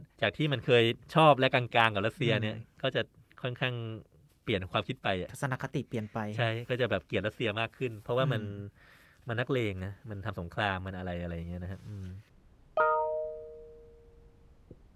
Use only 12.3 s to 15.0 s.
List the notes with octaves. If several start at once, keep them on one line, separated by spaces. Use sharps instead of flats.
A#4 D#5